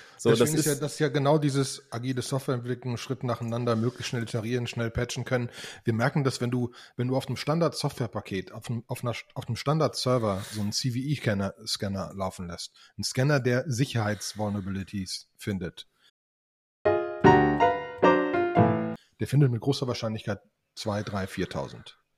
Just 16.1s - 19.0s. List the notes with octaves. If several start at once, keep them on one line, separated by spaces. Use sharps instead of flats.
F4 G#4 D#5
D2 F#4 G4 A#5
B4 F5 A#5
F#3 D4 C5 A#5 D6
F4
A2 E3 F5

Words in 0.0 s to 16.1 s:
So, Deswegen das ist, ja, das ist ja genau dieses agile Softwareentwicklung, Schritt nacheinander, möglichst schnell iterieren, schnell patchen können. Wir merken das, wenn du, wenn du auf einem Standard-Softwarepaket, auf einem, auf, einer, auf einem Standard-Server so einen CVE-Scanner Scanner laufen lässt, ein Scanner, der Sicherheitsvulnerabilities findet,